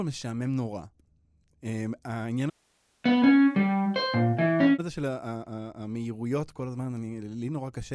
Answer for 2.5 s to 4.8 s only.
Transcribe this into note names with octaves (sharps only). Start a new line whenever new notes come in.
B3
C#4
G3
C5
A#2
E3
C#4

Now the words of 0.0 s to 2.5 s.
משעמם נורא. Um, העניין